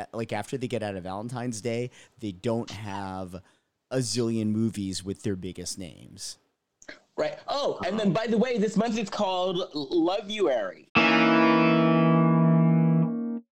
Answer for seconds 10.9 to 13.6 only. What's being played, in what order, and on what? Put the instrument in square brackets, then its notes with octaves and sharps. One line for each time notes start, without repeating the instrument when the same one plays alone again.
[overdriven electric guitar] E3 [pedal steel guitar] A#3 C#4 D#4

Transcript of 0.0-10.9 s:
like after they get out of Valentine's Day, they don't have a zillion movies with their biggest names. Right. Oh, and then by the way, this month it's called Loveuary.